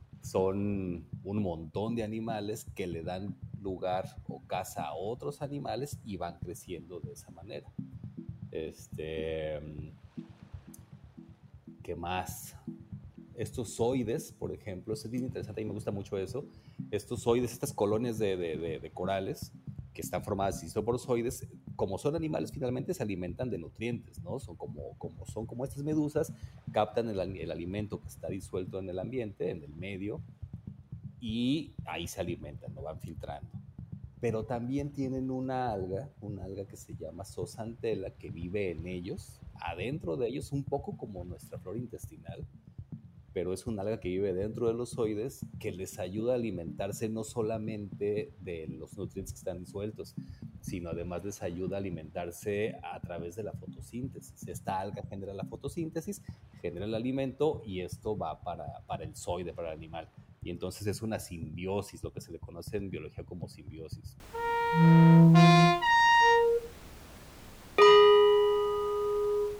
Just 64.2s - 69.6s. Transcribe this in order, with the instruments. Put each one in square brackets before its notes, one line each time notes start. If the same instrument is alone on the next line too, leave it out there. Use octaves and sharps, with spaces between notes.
[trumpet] A#4
[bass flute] E3
[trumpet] F4
A#5
[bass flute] A#4
[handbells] G#4 B5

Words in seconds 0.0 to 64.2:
son un montón de animales que le dan lugar o casa a otros animales y van creciendo de esa manera. Este, ¿Qué más? Estos zoides, por ejemplo, es bien interesante, y me gusta mucho eso. Estos zoides, estas colonias de, corales, que están formadas de cistoporzoides, como son animales, finalmente se alimentan de nutrientes, ¿no? Son como, estas medusas, captan el, alimento que está disuelto en el ambiente, en el medio, y ahí se alimentan, lo van filtrando. Pero también tienen una alga, una alga que se llama Sosantella, que vive en ellos, adentro de ellos, un poco como nuestra flora intestinal, pero es una alga que vive dentro de los oides que les ayuda a alimentarse no solamente de los nutrientes que están disueltos, sino además les ayuda a alimentarse a través de la fotosíntesis. Esta alga genera la fotosíntesis, genera el alimento y esto va para, para el zoide, para el animal. Y entonces es una simbiosis, lo que se le conoce en biología como simbiosis.